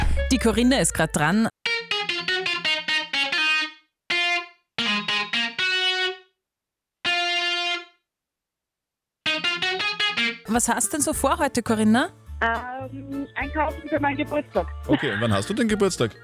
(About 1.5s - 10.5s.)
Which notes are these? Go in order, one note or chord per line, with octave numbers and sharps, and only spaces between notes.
A#4
G#4
F4
F#4
F4
D#4
D#4
C#4
F4
D#4
F4
A#3
G#3
G#3
A#3
F#4
F4
D#4
F4
F#4
G#4
G#4
A#3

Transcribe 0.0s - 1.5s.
Die Corinna ist gerade dran.